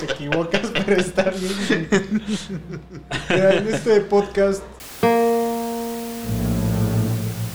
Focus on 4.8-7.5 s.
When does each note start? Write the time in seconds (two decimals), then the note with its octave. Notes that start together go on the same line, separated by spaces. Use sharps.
5.03 A#3
6.23 A#1 A2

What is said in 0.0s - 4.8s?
equivocas, pero está bien. Mira, en este podcast